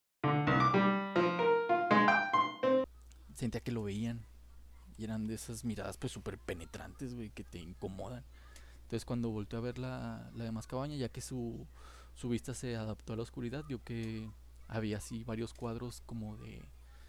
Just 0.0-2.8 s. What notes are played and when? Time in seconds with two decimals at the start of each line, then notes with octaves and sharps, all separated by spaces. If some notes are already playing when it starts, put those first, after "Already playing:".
0.24 D3
0.47 C2
0.60 D6
0.74 G3
1.16 F3
1.39 A#4
1.69 F4
1.91 G#3
2.08 G5
2.33 C6
2.63 C4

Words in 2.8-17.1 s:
sentía que lo veían. Y eran de esas miradas pues súper penetrantes, güey, que te incomodan. Entonces cuando volteó a ver la, la demás cabaña, ya que su, su vista se adaptó a la oscuridad, vio que había así varios cuadros como de,